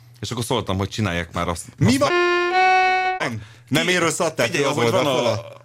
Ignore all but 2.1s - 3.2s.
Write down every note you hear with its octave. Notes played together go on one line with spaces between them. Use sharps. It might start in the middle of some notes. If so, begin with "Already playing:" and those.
Already playing: F4
F#4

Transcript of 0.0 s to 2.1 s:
És akkor szóltam, hogy csinálják már azt. Mi azt van?